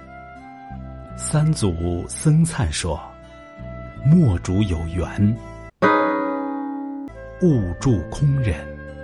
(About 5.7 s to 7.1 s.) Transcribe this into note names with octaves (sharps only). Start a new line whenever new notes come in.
C#4 D#4 G#4 B4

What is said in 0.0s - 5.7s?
三祖僧璨说：“莫主有缘，